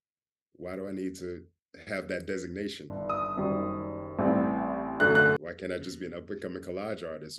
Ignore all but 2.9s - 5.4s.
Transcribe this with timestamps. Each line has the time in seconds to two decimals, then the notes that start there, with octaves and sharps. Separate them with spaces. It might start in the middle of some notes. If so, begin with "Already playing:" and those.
Already playing: G1 G2 D#3
3.09 D#6
3.37 F#1 F#2 D#3 G3
4.19 A1 A2 G3 C4
5.00 F#2 D3 A3 F#6
5.15 F#6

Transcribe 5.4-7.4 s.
Why can't I just be an mm-hmm. up and coming collage artist?